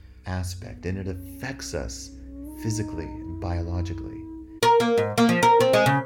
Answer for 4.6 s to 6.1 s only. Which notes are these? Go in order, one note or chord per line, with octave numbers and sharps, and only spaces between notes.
A#4
A#3
G#2
A#3
F3
A#4
C4
G#3
C#3